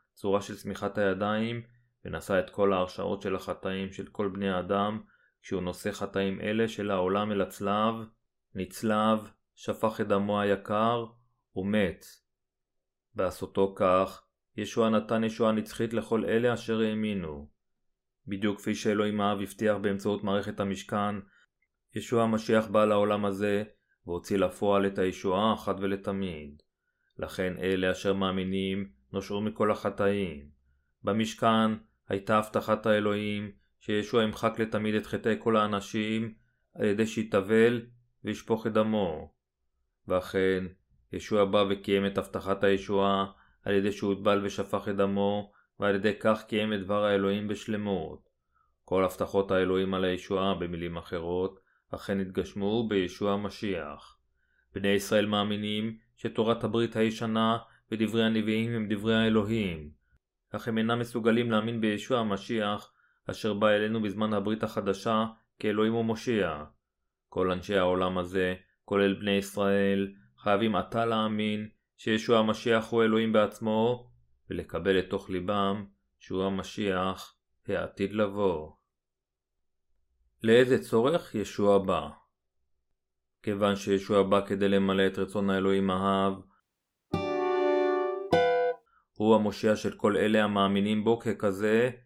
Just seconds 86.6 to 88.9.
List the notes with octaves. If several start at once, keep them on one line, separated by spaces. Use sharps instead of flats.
D4 F#4 G4 D5
B4 F5 G5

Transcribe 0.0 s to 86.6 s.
צורה של שמיכת הידיים, ונשא את כל ההרשאות של החטאים של כל בני האדם, כשהוא נושא חטאים אלה של העולם אל הצלב, נצלב, שפך את דמו היקר, ומת. בעשותו כך, ישוע נתן ישועה נצחית לכל אלה אשר האמינו. בדיוק כפי שאלוהים האב הבטיח באמצעות מערכת המשכן, ישוע המשיח בא לעולם הזה, והוציא לפועל את הישועה אחת ולתמיד. לכן אלה אשר מאמינים נושעו מכל החטאים. במשכן הייתה הבטחת האלוהים שישוע ימחק לתמיד את חטאי כל האנשים על ידי שיטבל וישפוך את דמו. ואכן, ישוע בא וקיים את הבטחת הישועה על ידי שהוטבל ושפך את דמו, ועל ידי כך קיים את דבר האלוהים בשלמות. כל הבטחות האלוהים על הישועה, במילים אחרות, אכן התגשמו בישוע המשיח. בני ישראל מאמינים שתורת הברית הישנה ודברי הנביאים הם דברי האלוהים, אך הם אינם מסוגלים להאמין בישוע המשיח, אשר בא אלינו בזמן הברית החדשה כאלוהים ומושיע. כל אנשי העולם הזה, כולל בני ישראל, חייבים עתה להאמין שישוע המשיח הוא אלוהים בעצמו, ולקבל לתוך ליבם שהוא המשיח העתיד לבוא. לאיזה צורך ישוע בא? כיוון שישוע בא כדי למלא את רצון האלוהים אהב,